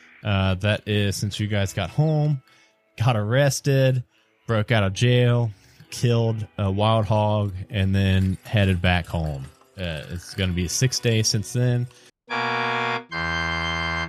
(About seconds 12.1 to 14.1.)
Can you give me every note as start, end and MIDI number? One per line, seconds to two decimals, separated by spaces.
12.30 12.96 47
12.30 12.96 58
12.30 12.96 80
12.30 12.96 86
13.11 14.03 40
13.11 14.03 84
13.11 14.03 91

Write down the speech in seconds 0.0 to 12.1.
Uh, that is since you guys got home, got arrested, broke out of jail, killed a wild hog, and then headed back home. Uh, it's going to be six days since then.